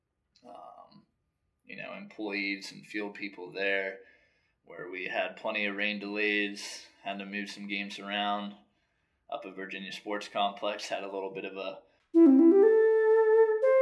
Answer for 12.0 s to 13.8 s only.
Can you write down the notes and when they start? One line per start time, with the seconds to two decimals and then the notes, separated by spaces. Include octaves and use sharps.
12.14 E4
12.26 C4
12.39 E4
12.52 G4
12.63 A4
13.62 C5